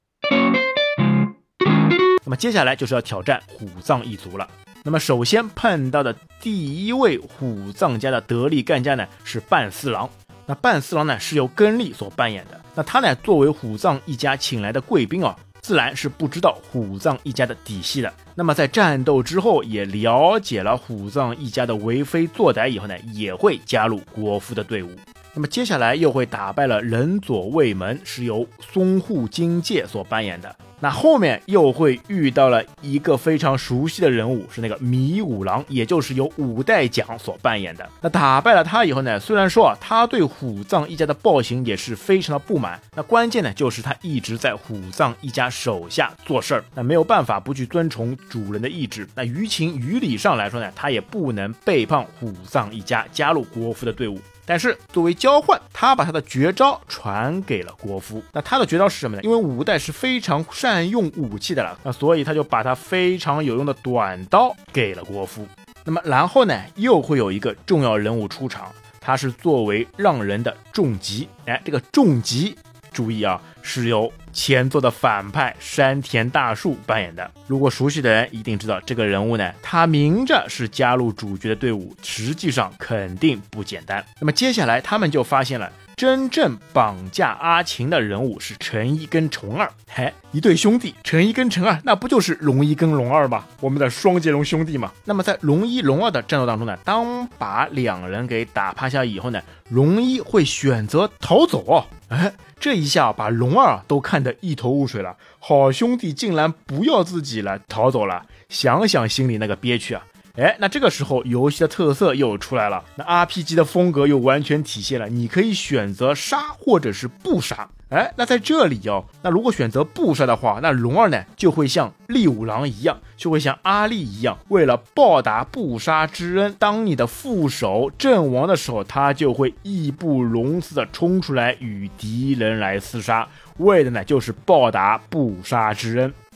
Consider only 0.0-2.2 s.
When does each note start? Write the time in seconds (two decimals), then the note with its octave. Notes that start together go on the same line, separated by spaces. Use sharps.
0.24 D5
0.31 F#3 A#3 C#4 C#5
0.54 C5
0.77 D5
0.98 C#3 F3 G#3
1.61 F#4
1.66 D#3 G#3 C#4 F4 G4
1.91 F4
1.99 F#4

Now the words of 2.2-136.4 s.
那么接下来就是要挑战虎藏一族了。那么首先碰到的第一位虎藏家的得力干将呢，是半四郎。那半四郎呢是由根利所扮演的。那他呢作为虎藏一家请来的贵宾啊，自然是不知道虎藏一家的底细的。那么在战斗之后也了解了虎藏一家的为非作歹以后呢，也会加入国夫的队伍。那么接下来又会打败了人佐卫门，是由松户金介所扮演的。那后面又会遇到了一个非常熟悉的人物，是那个米五郎，也就是由五代奖所扮演的。那打败了他以后呢，虽然说啊，他对虎藏一家的暴行也是非常的不满。那关键呢，就是他一直在虎藏一家手下做事儿，那没有办法不去遵从主人的意志。那于情于理上来说呢，他也不能背叛虎藏一家，加入国夫的队伍。但是作为交换，他把他的绝招传给了国夫。那他的绝招是什么呢？因为五代是非常善用武器的了，那所以他就把他非常有用的短刀给了国夫。那么然后呢，又会有一个重要人物出场，他是作为让人的重疾。哎，这个重疾，注意啊，是由。前作的反派山田大树扮演的，如果熟悉的人一定知道这个人物呢，他明着是加入主角的队伍，实际上肯定不简单。那么接下来他们就发现了，真正绑架阿晴的人物是陈一跟虫二，嘿，一对兄弟，陈一跟陈二，那不就是龙一跟龙二吗？我们的双截龙兄弟嘛。那么在龙一龙二的战斗当中呢，当把两人给打趴下以后呢，龙一会选择逃走，哎。这一下把龙二都看得一头雾水了，好兄弟竟然不要自己了，逃走了，想想心里那个憋屈啊！哎，那这个时候游戏的特色又出来了，那 RPG 的风格又完全体现了，你可以选择杀或者是不杀。哎，那在这里哦，那如果选择不杀的话，那龙二呢就会像利五郎一样，就会像阿力一样，为了报答不杀之恩，当你的副手阵亡的时候，他就会义不容辞的冲出来与敌人来厮杀，为的呢就是报答不杀之恩。